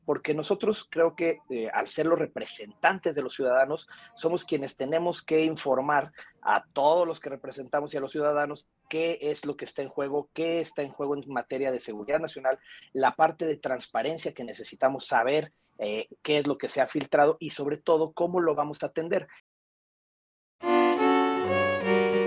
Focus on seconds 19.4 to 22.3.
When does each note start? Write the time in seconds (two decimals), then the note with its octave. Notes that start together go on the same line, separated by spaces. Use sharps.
20.63 B3 D4 F4
20.98 C#4 F#4 A4
21.45 G2 C#5
21.83 G3 F#4 A#4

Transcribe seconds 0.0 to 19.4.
Porque nosotros creo que eh, al ser los representantes de los ciudadanos, somos quienes tenemos que informar a todos los que representamos y a los ciudadanos qué es lo que está en juego, qué está en juego en materia de seguridad nacional, la parte de transparencia que necesitamos saber eh, qué es lo que se ha filtrado y sobre todo cómo lo vamos a atender.